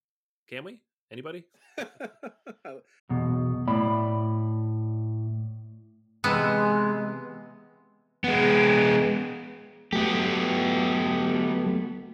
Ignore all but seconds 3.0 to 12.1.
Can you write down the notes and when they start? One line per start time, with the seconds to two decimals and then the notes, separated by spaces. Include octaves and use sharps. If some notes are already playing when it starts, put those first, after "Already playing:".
3.10 B1 E2 B2
3.67 A2 A3 D5 B5
6.24 C3 E3 G#3 B3
8.24 G#3 B3
9.93 F#3 A3 B3 G4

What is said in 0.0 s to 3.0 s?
Can we? Anybody? I